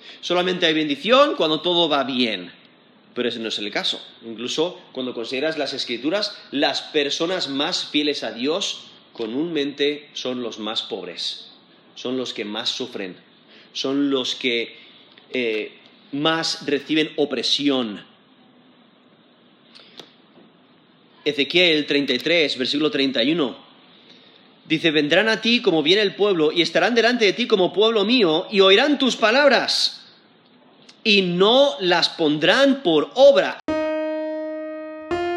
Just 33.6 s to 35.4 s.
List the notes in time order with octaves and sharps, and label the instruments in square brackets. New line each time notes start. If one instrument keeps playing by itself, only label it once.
[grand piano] D#4
F4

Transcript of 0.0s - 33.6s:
Solamente hay bendición cuando todo va bien. Pero ese no es el caso. Incluso cuando consideras las escrituras, las personas más fieles a Dios comúnmente son los más pobres. Son los que más sufren. Son los que eh, más reciben opresión Ezequiel 33, versículo 31. Dice, vendrán a ti como viene el pueblo y estarán delante de ti como pueblo mío y oirán tus palabras y no las pondrán por obra.